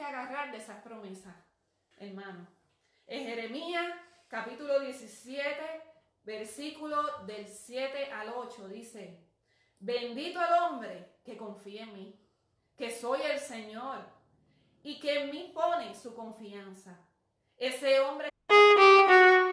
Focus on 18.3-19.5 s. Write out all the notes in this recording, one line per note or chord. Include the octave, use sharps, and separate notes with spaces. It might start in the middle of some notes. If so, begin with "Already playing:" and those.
G#4
G4
F#4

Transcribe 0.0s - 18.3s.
agarrar de esas promesas, hermano. En Jeremías capítulo 17, versículo del 7 al 8 dice, bendito el hombre que confía en mí, que soy el Señor y que en mí pone su confianza. Ese hombre